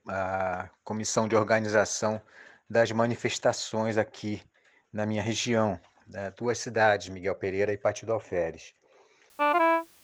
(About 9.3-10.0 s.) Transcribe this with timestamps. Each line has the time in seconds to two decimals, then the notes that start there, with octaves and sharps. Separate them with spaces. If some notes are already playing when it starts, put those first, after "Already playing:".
9.40 D4
9.54 F4
9.59 E4